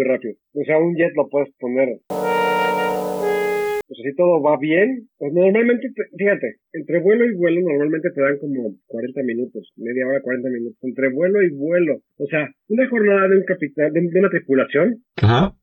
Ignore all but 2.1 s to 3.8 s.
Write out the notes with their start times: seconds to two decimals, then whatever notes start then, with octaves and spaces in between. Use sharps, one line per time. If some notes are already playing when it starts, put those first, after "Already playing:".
Already playing: D#2 D3 F#3 B3
2.20 A#4
3.19 G#4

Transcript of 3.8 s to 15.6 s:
Sea, si todo va bien, pues normalmente, te- fíjate, entre vuelo y vuelo normalmente te dan como 40 minutos, media hora, 40 minutos. Entre vuelo y vuelo. O sea, una jornada de un capitán, de, de una tripulación, Ajá.